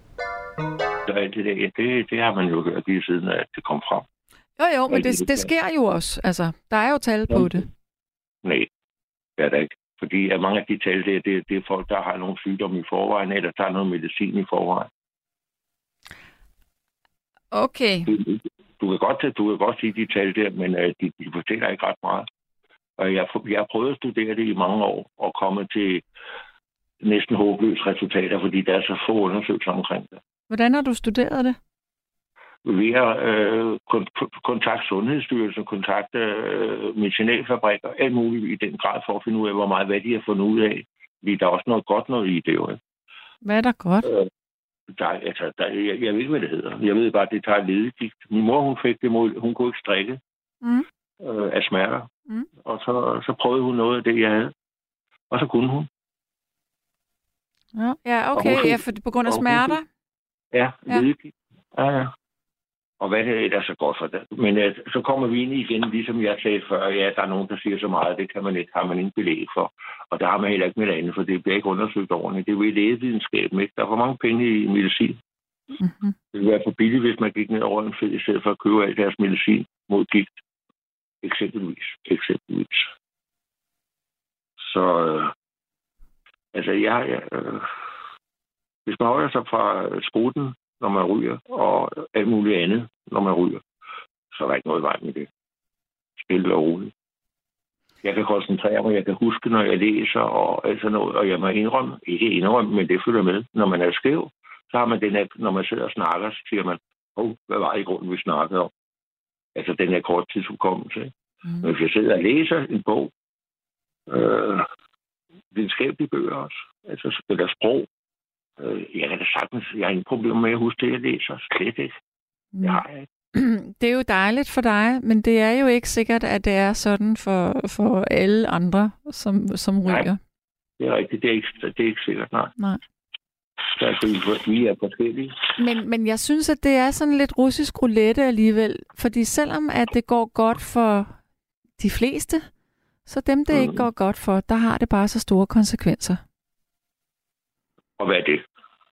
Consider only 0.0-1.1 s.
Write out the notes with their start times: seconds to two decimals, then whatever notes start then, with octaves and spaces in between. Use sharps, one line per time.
0.18 B4 D5 F5
0.58 D#3 D#4 B4
0.79 G#4 C5 D5 E5 F#5 A5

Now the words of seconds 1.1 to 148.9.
og alt det der. Ja, det, det har man jo hørt lige siden, at det kom frem. Jo, jo, men det, det sker jo også. Altså, der er jo tal på det. Nej, det er der ikke. Fordi at mange af de tal, det, det, det er folk, der har nogle sygdomme i forvejen, eller tager noget medicin i forvejen. Okay. Du, du, kan, godt, du kan godt sige de tal der, men uh, de, de fortæller ikke ret meget. Og jeg, jeg har prøvet at studere det i mange år, og komme til næsten håbløse resultater, fordi der er så få undersøgelser omkring det. Hvordan har du studeret det? ved at øh, kon- kontakte Sundhedsstyrelsen, kontakte øh, medicinalfabrikker, alt muligt i den grad for at finde ud af, hvor meget hvad de har fundet ud af. Fordi der er også noget godt noget i det, jo. Hvad er der godt? Øh, der, er- altså, der, jeg, jeg ved ikke, hvad det hedder. Jeg ved bare, at det tager ledegigt. Min mor, hun fik det mod, hun kunne ikke strikke Mm. øh, af smerter. Mm. Og så, så prøvede hun noget af det, jeg havde. Og så kunne hun. Ja, ja okay. hun fik- Ja, for, på grund af smerter? Ja, Ja. ledegigt. Ja, ja. Og hvad det ellers er godt for det. Men uh, så kommer vi ind igen, ligesom jeg sagde før, ja, der er nogen, der siger så meget, det kan man ikke, har man ikke belæg for. Og der har man heller ikke med det andet, for det bliver ikke undersøgt ordentligt. Det er i lægevidenskaben, ikke? Der er for mange penge i medicin. Mm-hmm. Det ville være for billigt, hvis man gik ned over en fed, i stedet for at købe al deres medicin mod gigt. Eksempelvis. Eksempelvis. Så, øh, altså, jeg, jeg øh, hvis man holder sig fra spruten, når man ryger, og alt muligt andet, når man ryger, så er der ikke noget vej med det. Spil og roligt. Jeg kan koncentrere mig, jeg kan huske, når jeg læser og alt sådan noget, og jeg må indrømme, ikke indrømme, men det følger med. Når man er skæv, så har man den her, når man sidder og snakker, så siger man, oh, hvad var det i grunden, vi snakkede om? Altså den her korttidsudkommelse. Mm. Men hvis jeg sidder og læser en bog, øh, videnskabelige bøger også, altså eller sprog, øh, jeg kan da sagtens, jeg har ingen problemer med at huske det, jeg læser. Slet ikke. Det har jeg ikke. Det er jo dejligt for dig, men det er jo ikke sikkert, at det er sådan for, for alle andre, som, som Nej. ryger. Det er rigtigt. Det er ikke, det er ikke sikkert, nej. Nej. Der er fordi, vi er forskellige. Men, men jeg synes, at det er sådan lidt russisk roulette alligevel. Fordi selvom at det går godt for de fleste, så dem, det ikke Mhm. går godt for, der har det bare så store konsekvenser. Og hvad er det?